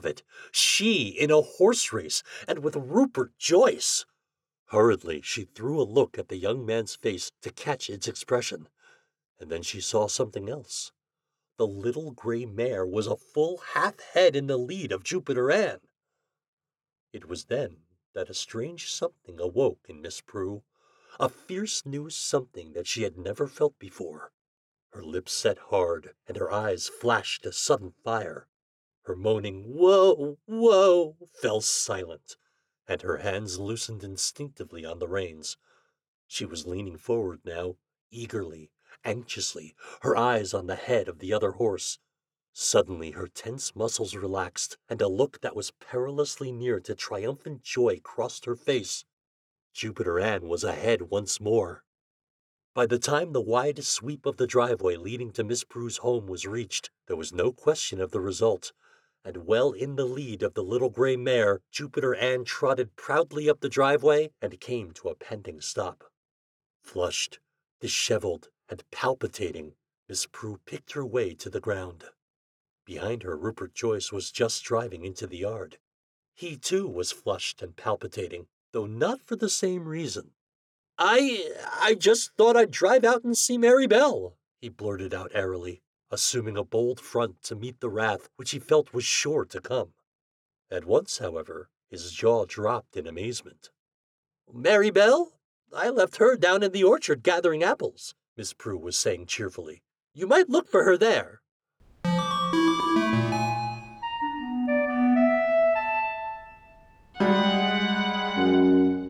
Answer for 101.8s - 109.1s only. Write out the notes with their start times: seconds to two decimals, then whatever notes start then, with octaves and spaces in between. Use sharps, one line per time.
102.05 F3
102.19 D6
102.31 C#6
102.53 E4
102.68 D6
102.81 E4
102.96 A3
103.13 A#2
103.32 G#5
104.03 A#5
104.22 D4
104.36 B3
104.68 D5
104.87 B3
105.15 E5
105.75 A5
107.20 G3 G#3 F#5
108.37 F#2